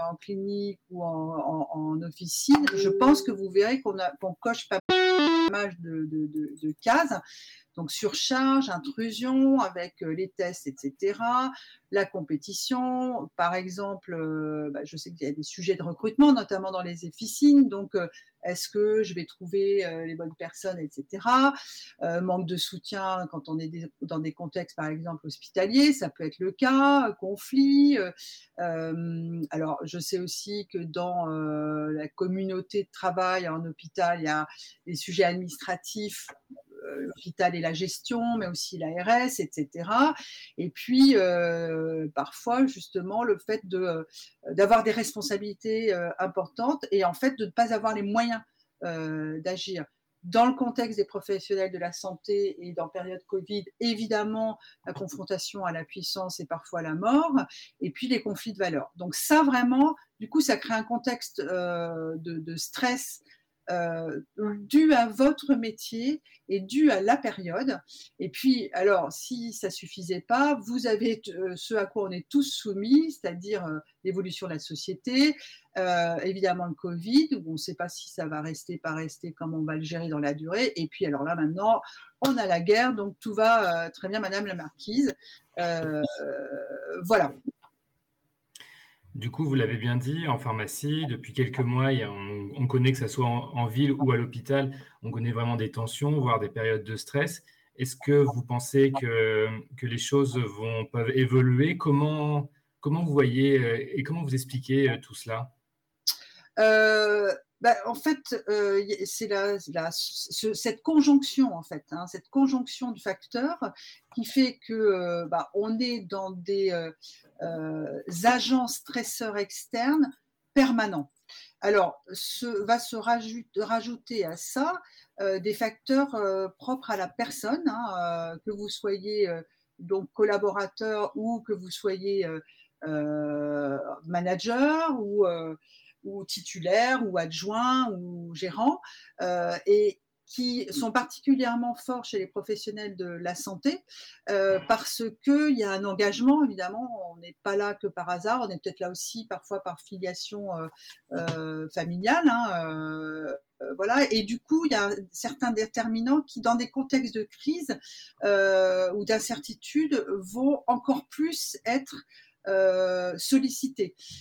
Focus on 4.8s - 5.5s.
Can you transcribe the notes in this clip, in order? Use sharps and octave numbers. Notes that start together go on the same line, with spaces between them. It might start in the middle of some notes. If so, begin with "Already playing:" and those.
F#4
D4
E4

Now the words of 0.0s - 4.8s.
en clinique ou en, en, officine, je pense que vous verrez qu'on qu'on coche pas